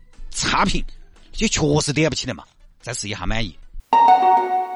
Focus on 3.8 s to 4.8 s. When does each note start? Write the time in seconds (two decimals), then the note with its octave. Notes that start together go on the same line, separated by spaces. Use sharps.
3.93 A#5
4.08 F#5
4.22 F#4
4.37 F#5